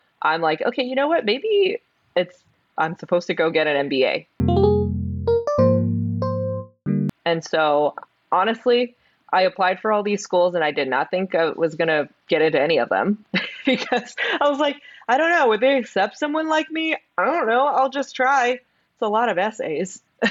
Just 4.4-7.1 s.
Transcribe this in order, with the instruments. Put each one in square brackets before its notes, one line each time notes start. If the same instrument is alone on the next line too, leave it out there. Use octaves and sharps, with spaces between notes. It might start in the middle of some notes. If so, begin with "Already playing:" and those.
Already playing: [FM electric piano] F2 C3 G3 A#3
F4
G4
G#4
A#4
D5
G#2 F3 A#3 C5
C5
D3 G3 A#3